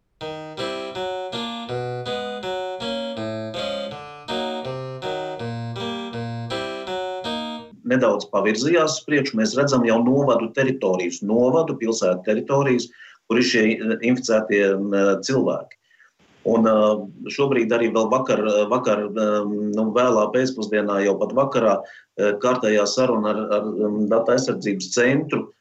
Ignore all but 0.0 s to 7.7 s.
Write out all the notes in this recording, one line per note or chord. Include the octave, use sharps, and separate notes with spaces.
D#3
G3 C4 E4
F#3
A#3 D4 F4
B2
G#3 B3
F#3
A#3 C#4
A2
F3 G#3 C#4
D3
F#3 A#3 D#4
C3
D#3 F#3
A#2
G3 A#3
A#2
G3 C4 E4
F#3
A#3 D#4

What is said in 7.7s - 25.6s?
nedaudz pavirzījās uz priekšu. Mēs redzam jau novadu teritorijas, novadu pilsētu teritorijas, kur ir šie inficētie cilvēki. Un šobrīd arī vēl vakar, vakar nu, vēlā pēcpusdienā, jau pat vakarā, kārtējā saruna ar, ar datu aizsardzības centru